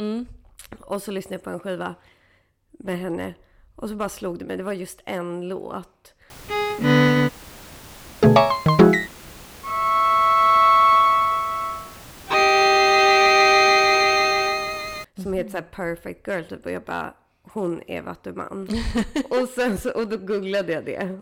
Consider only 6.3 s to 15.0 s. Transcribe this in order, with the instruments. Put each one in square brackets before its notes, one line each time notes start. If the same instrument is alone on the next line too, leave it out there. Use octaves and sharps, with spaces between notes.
[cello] G#4
D3 B3
[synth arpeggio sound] B2 D3 A3 G#4
C#5 E5 G#5 A#5 C#6 D6
C6
D#3 C6
F3 G#3 E4 F#4 G#4
A#6 B6
[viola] E5 C#6
[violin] G4 [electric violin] D#5 C7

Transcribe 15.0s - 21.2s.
Som heter så här Perfect Girl typ. Och jag bara, hon är vattuman. och, sen så, och då googlade jag det.